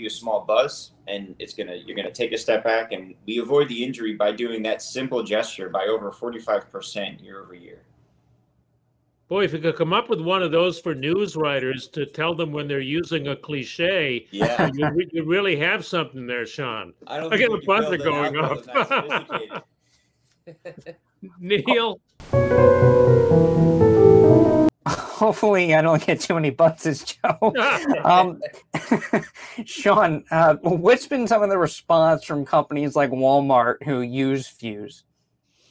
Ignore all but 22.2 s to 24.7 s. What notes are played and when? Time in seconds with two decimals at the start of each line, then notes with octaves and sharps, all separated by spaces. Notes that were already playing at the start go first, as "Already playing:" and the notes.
22.33 B2 C#5
22.51 B4
22.57 B2 C5
22.82 B2 B4
23.07 B2 A#4
23.31 E3
23.56 E3
23.81 A2 A4
23.96 G4
24.05 E3
24.23 D#4
24.29 B2 E4
24.45 D#4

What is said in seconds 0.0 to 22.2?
you a small buzz, and it's gonna you're going to take a step back, and we avoid the injury by doing that simple gesture by over 45 percent year over year. Boy, if you could come up with one of those for news writers to tell them when they're using a cliche, Yeah. you, re- you really have something there, Sean. I don't I get we a buzzer going algorithm off. Neil,